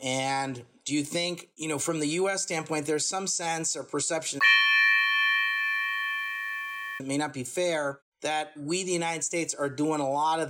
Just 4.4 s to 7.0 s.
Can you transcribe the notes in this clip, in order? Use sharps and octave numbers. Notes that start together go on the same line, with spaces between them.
C#6 A6 A#6 D7 G7